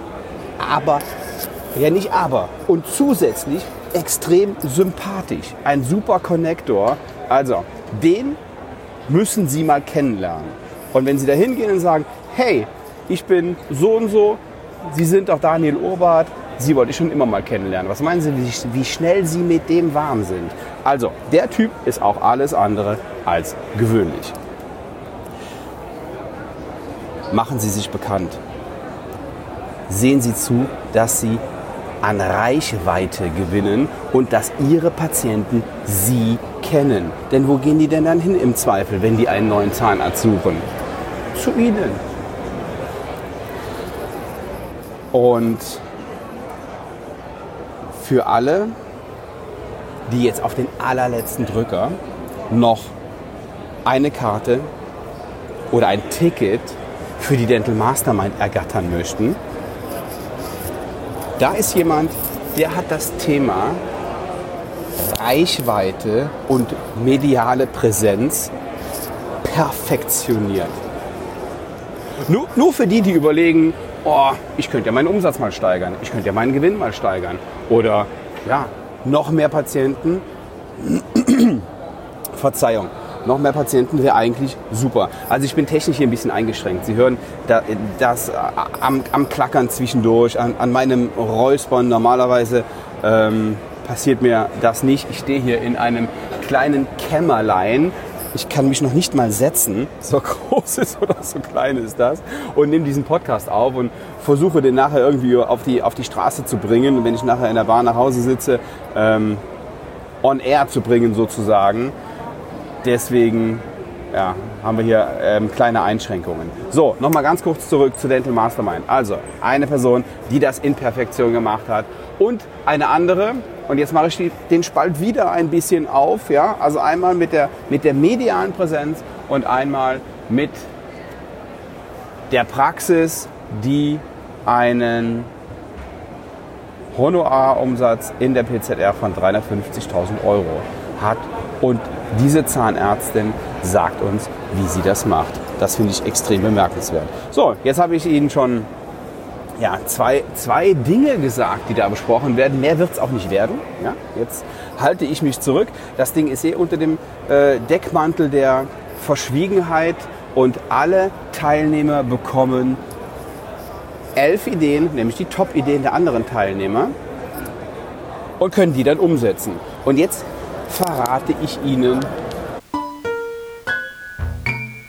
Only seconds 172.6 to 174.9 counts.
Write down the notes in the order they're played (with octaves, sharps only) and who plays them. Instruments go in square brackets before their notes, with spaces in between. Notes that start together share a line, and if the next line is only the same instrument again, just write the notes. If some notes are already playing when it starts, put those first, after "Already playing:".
[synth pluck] D4 [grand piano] B5
[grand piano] A#4
[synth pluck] C5 [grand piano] F#6 G#6
[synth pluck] A#1 E2
[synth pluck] B2 A3 A#5 [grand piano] C#7 D7